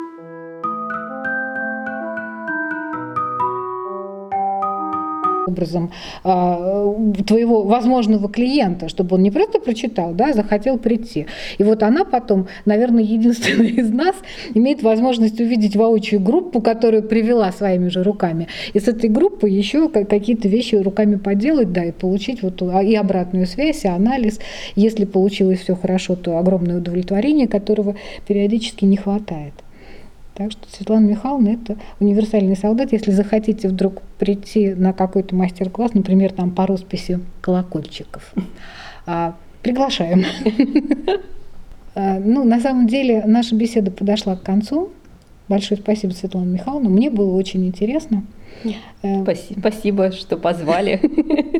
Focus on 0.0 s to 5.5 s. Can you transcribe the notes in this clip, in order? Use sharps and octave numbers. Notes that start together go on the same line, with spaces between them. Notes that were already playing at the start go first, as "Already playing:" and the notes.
Already playing: E4
E3
A3 D#6
F#6
E6
C4
G6
A3 G6
F#6
E4
F#6
D#4 G6
F#6
B2 E6
D#6
F#4 B5
G3
G3 G5
D#6
D#4
D#6
F#4 D#6